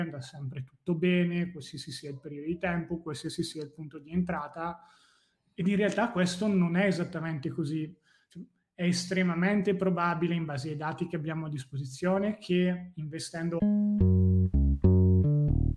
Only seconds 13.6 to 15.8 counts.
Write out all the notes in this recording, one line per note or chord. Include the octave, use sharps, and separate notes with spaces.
G#3
F#2
C#2
F#2
D3
D#1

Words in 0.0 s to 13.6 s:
andrà sempre tutto bene, qualsiasi sia il periodo di tempo, qualsiasi sia il punto di entrata. Ed in realtà questo non è esattamente così. È estremamente probabile, in base ai dati che abbiamo a disposizione, che investendo